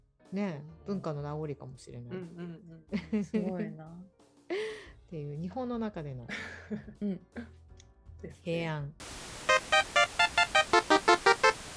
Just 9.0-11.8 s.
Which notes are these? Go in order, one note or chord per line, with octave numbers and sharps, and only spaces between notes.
C5 D#5
D#5 G5
D5 F5
F5 A5
F5 A5
D#5 G5
F4 A4
D#4 G4
F4 A4
G4 A#4
A4 C5